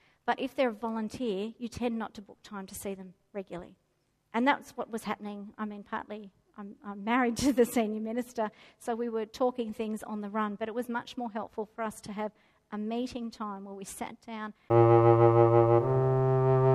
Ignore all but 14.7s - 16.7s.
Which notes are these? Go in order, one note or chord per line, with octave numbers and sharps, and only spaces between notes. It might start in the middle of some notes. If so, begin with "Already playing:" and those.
Already playing: A#2
C3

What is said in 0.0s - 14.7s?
But if they're a volunteer, you tend not to book time to see them regularly. And that's what was happening. I mean, partly I'm, I'm, married to the senior minister, so we were talking things on the run, but it was much more helpful for us to have a meeting time where we sat down